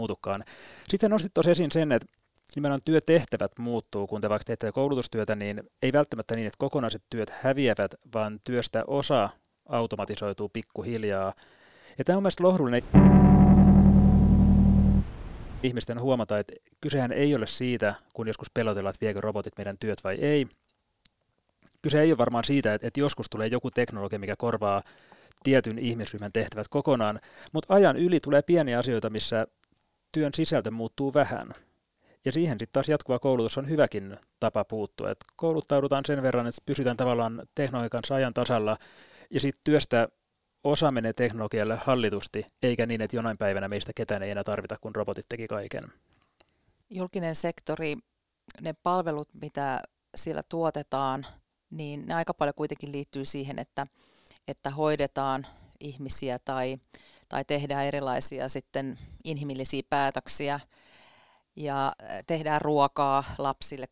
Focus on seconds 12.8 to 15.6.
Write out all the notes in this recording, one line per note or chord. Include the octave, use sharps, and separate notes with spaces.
D#1 D3 F#3 G3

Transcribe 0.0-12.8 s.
muutukaan. Sitten nostit tuossa esiin sen, että nimenomaan työtehtävät muuttuu, kun te vaikka teette koulutustyötä, niin ei välttämättä niin, että kokonaiset työt häviävät, vaan työstä osa automatisoituu pikkuhiljaa. Ja tämä on mielestäni lohdullinen